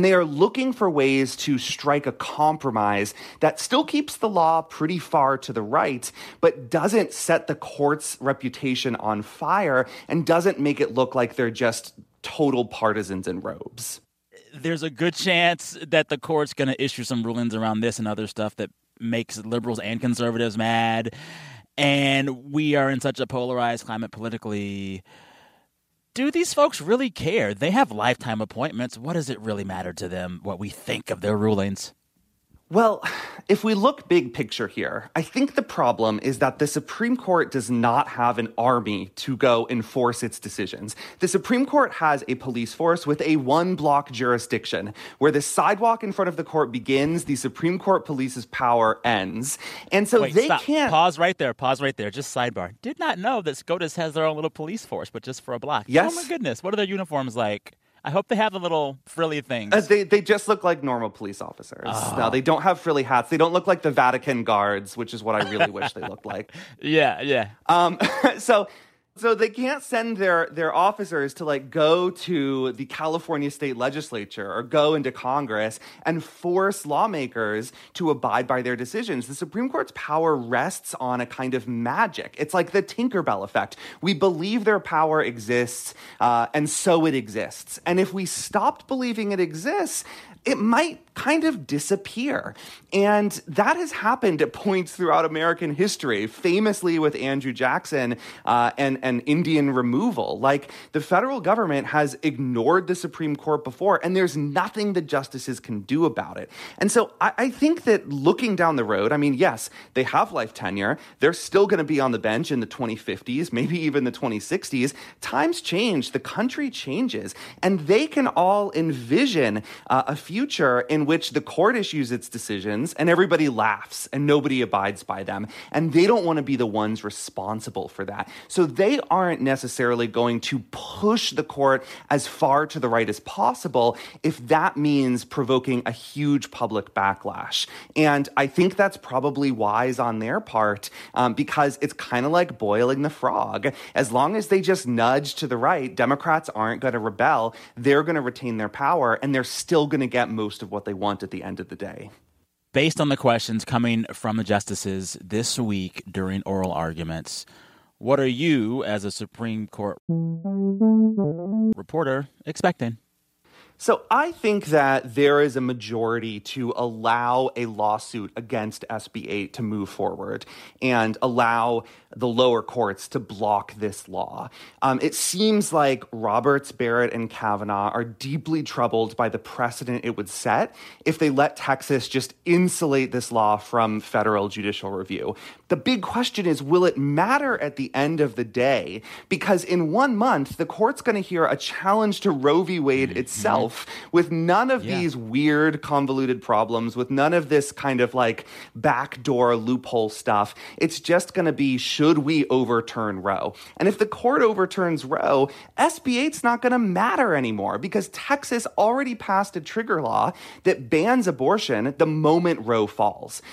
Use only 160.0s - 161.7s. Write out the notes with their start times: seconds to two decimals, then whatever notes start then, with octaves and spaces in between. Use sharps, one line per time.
160.09 E3
160.44 G3
160.80 A3
161.17 G3
161.24 D3
161.31 E3
161.38 F3
161.46 G3
161.52 A3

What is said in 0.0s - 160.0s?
they are looking for ways to strike a compromise that still keeps the law pretty pretty far to the right, but doesn't set the court's reputation on fire and doesn't make it look like they're just total partisans in robes. There's a good chance that the court's going to issue some rulings around this and other stuff that makes liberals and conservatives mad. And we are in such a polarized climate politically do these folks really care? They have lifetime appointments. What does it really matter to them what we think of their rulings? Well, if we look big picture here, I think the problem is that the Supreme Court does not have an army to go enforce its decisions. The Supreme Court has a police force with a one block jurisdiction. Where the sidewalk in front of the court begins, the Supreme Court police's power ends. And so Wait, they stop. can't. Pause right there. Pause right there. Just sidebar. Did not know that SCOTUS has their own little police force, but just for a block. Yes. Oh my goodness. What are their uniforms like? I hope they have the little frilly things. Uh, they, they just look like normal police officers. Oh. No, they don't have frilly hats. They don't look like the Vatican guards, which is what I really wish they looked like. yeah, yeah. Um, so so they can't send their their officers to like go to the California state legislature or go into Congress and force lawmakers to abide by their decisions. The Supreme Court's power rests on a kind of magic. It's like the Tinkerbell effect. We believe their power exists, uh, and so it exists. And if we stopped believing it exists, it might kind of disappear. And that has happened at points throughout American history, famously with Andrew Jackson uh, and, and Indian removal. Like the federal government has ignored the Supreme Court before, and there's nothing the justices can do about it. And so I, I think that looking down the road, I mean, yes, they have life tenure. They're still going to be on the bench in the 2050s, maybe even the 2060s. Times change, the country changes, and they can all envision uh, a future in which the court issues its decisions and everybody laughs and nobody abides by them. And they don't want to be the ones responsible for that. So they aren't necessarily going to push the court as far to the right as possible if that means provoking a huge public backlash. And I think that's probably wise on their part um, because it's kind of like boiling the frog. As long as they just nudge to the right, Democrats aren't going to rebel. They're going to retain their power and they're still going to get most of what they want at the end of the day. Based on the questions coming from the justices this week during oral arguments, what are you, as a Supreme Court